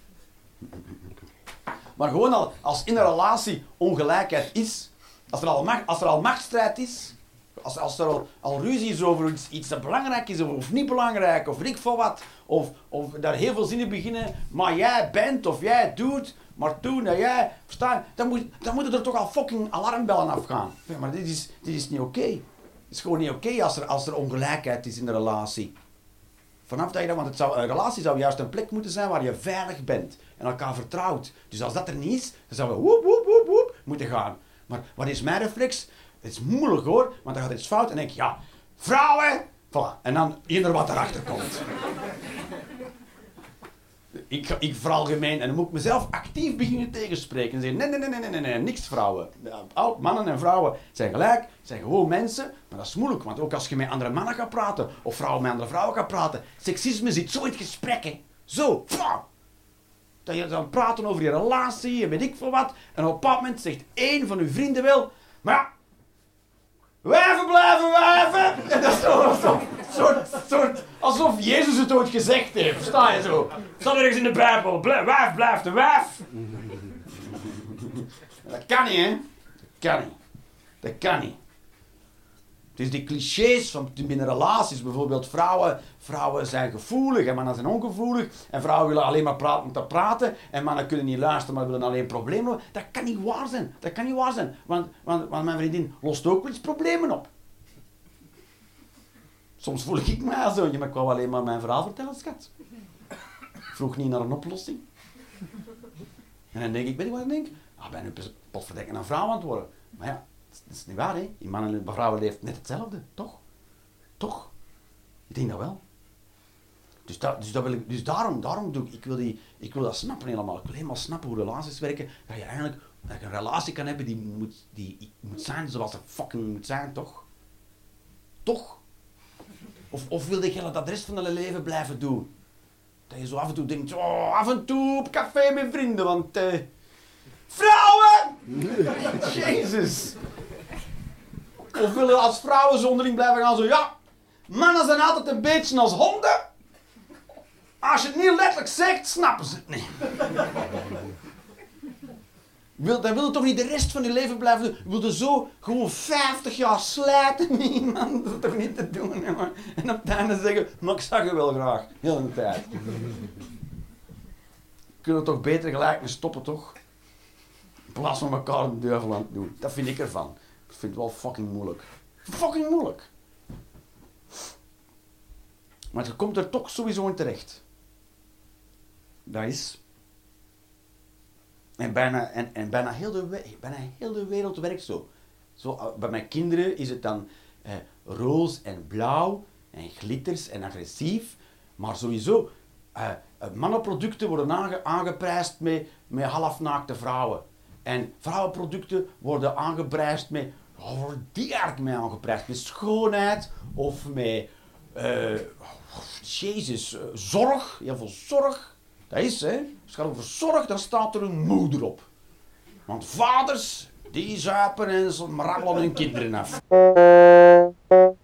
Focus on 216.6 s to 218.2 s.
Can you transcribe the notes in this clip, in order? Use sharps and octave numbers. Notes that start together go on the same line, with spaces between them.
F#3
F3
F#3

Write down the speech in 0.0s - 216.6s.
Maar gewoon al, als in een relatie ongelijkheid is, als er al, macht, als er al machtsstrijd is, als, als er al, al ruzie is over iets, iets dat belangrijk is of, niet belangrijk, of ik veel wat, of, of daar heel veel zinnen beginnen, maar jij bent of jij doet, maar toen dat jij, verstaan, dan, moet, dan moeten er toch al fucking alarmbellen afgaan. Ja, maar dit is, dit is niet oké. Het is gewoon niet oké als, er, als er ongelijkheid is in de relatie. Vanaf dat je dat, want zou, een relatie zou juist een plek moeten zijn waar je veilig bent en elkaar vertrouwt. Dus als dat er niet is, dan zouden we woep, woep, woep, woep moeten gaan. Maar wat is mijn reflex? Het is moeilijk hoor, want dan gaat iets fout en denk ik, ja, vrouwen! Voilà. En dan ieder wat erachter komt. Ik, ik veralgemeen en dan moet ik mezelf actief beginnen tegenspreken. En zeggen, nee, nee, nee, nee, nee, nee, niks vrouwen. Oud, mannen en vrouwen zijn gelijk, zijn gewoon mensen. Maar dat is moeilijk, want ook als je met andere mannen gaat praten, of vrouwen met andere vrouwen gaat praten, seksisme zit zo in het gesprek. Zo, vrouw. Dat je dan praten over je relatie en weet ik veel wat. En op een moment zegt één van uw vrienden wel, maar ja, wijven blijven wijven. En dat is zo, soort, alsof Jezus het ooit gezegd heeft. Versta je zo? Staat ergens in de Bijbel, blijf, wijf blijft de wijf. Dat kan niet, hè? Dat kan niet. Dat kan niet. Is die clichés van binnen relaties. Bijvoorbeeld vrouwen, vrouwen zijn gevoelig en mannen zijn ongevoelig. En vrouwen willen alleen maar praten om te praten. En mannen kunnen niet luisteren, maar willen alleen problemen. Dat kan niet waar zijn. Dat kan niet waar zijn. Want, want, want mijn vriendin lost ook wel eens problemen op. Soms voel ik me zo'n, maar ik wou alleen maar mijn verhaal vertellen, schat. Vroeg niet naar een oplossing. En dan denk ik, weet je wat ik denk? Ah, ben nu potverdekken een vrouw aan het worden. Maar ja, dat is niet waar, hè. In mannen en vrouwen leeft net hetzelfde, toch? Toch? Ik denk dat wel. Dus, dat, dus, dat wil ik, dus daarom, daarom doe ik, ik wil, die, ik wil dat snappen helemaal. Ik wil helemaal snappen hoe relaties werken. Dat je eigenlijk dat een relatie kan hebben die moet, die moet zijn zoals het fucking moet zijn, toch? Toch? Of, of wilde je dat de rest van je leven blijven doen? Dat je zo af en toe denkt, oh, af en toe op café met vrienden, want... Uh, vrouwen! Jezus! Of willen als vrouwen zonderling blijven gaan zo, ja, mannen zijn altijd een beetje als honden. Als je het niet letterlijk zegt, snappen ze het niet. Wil, dan wil toch niet de rest van je leven blijven doen. Je wilde zo gewoon 50 jaar slijten met iemand. Dat is toch niet te doen. En op het einde zeggen, maar ik zag je wel graag. Heel de tijd. Kunnen we toch beter gelijk mee stoppen, toch? In plaats van elkaar de duivel aan te doen. Dat vind ik ervan. Ik vind het wel fucking moeilijk. Fucking moeilijk. Maar je komt er toch sowieso in terecht. Dat is en bijna, en, en bijna, heel de, wereld werkt zo. zo. Eh, bij mijn kinderen is het dan eh, roze en blauw en glitters en agressief. Maar sowieso, eh, eh mannenproducten worden aange, aangeprijsd met, met halfnaakte vrouwen. En vrouwenproducten worden aangeprijsd met, oh, worden die eigenlijk mee aangeprijsd? Met schoonheid of met, uh, jezus, zorg, heel veel zorg. Dat is, hè. Het gaat over zorg, dan staat er een moeder op. Want vaders, die zuipen en ze rammelen hun kinderen af.